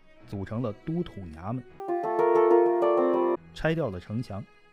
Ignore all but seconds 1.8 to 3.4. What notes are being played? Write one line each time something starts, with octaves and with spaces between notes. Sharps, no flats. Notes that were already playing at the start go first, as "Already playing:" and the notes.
Already playing: G4
F4
A3 A4
A3 A#4
A3 A4
F4 A#4
A3
A3 D5
C4
G3